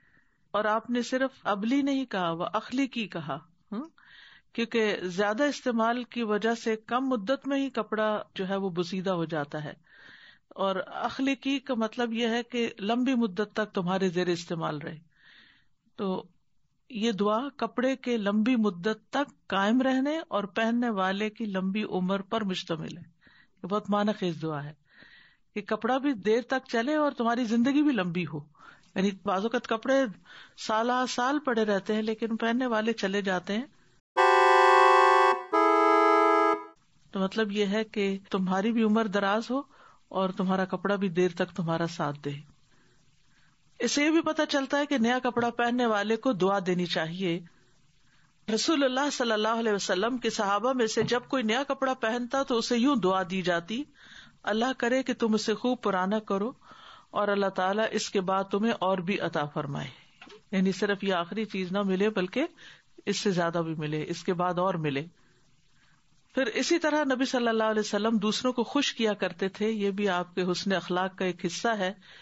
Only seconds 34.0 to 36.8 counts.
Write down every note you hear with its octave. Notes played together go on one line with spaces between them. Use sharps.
F#4 G4 C5 A5 B5 C#6
E4 G#4 A4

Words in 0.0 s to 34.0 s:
اور آپ نے صرف ابلی نہیں کہا وہ اخلی کی کہا کیونکہ زیادہ استعمال کی وجہ سے کم مدت میں ہی کپڑا جو ہے وہ بسیدہ ہو جاتا ہے اور اخلیقی کا مطلب یہ ہے کہ لمبی مدت تک تمہارے زیر استعمال رہے تو یہ دعا کپڑے کے لمبی مدت تک کائم رہنے اور پہننے والے کی لمبی عمر پر مشتمل ہے یہ بہت مان خیز دعا ہے کہ کپڑا بھی دیر تک چلے اور تمہاری زندگی بھی لمبی ہو یعنی کا کپڑے سال سال پڑے رہتے ہیں لیکن پہننے والے چلے جاتے ہیں